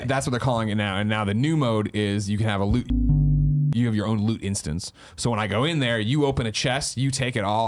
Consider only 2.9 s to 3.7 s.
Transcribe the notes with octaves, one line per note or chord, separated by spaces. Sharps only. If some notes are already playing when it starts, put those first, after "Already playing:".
Already playing: G#1 B3 C#4
D3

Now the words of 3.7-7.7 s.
You have your own loot instance. So when I go in there, you open a chest, you take it all.